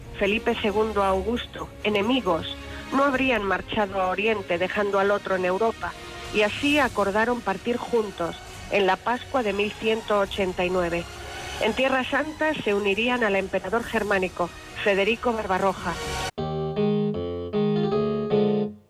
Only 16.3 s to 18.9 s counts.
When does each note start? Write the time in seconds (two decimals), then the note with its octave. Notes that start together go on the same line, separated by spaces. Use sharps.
16.38 D#2 G4
16.76 D#3 G#3
17.14 F2
17.53 D#3 G#3
17.76 F4
17.83 G4
17.92 D2 G#4
18.30 D3 F3 G#3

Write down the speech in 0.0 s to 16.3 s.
Felipe II Augusto, enemigos, no habrían marchado a Oriente dejando al otro en Europa, y así acordaron partir juntos en la Pascua de 1189. En Tierra Santa se unirían al emperador germánico, Federico Barbarroja,